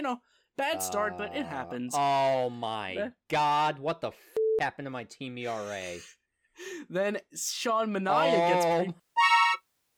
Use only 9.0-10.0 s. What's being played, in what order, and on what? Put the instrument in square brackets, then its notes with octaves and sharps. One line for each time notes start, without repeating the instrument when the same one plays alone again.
[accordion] A#5
C#6
E6